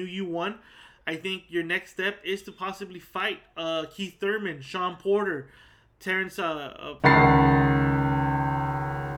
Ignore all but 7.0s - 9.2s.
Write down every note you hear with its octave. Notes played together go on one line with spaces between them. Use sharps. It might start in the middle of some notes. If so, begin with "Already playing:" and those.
C#2 D#3 F#5 B5 A6 C7